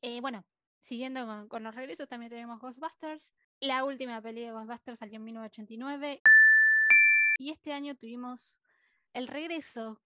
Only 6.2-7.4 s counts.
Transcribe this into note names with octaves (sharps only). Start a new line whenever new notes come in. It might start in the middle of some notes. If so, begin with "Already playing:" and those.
A6
D7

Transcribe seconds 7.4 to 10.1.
y este año tuvimos el regreso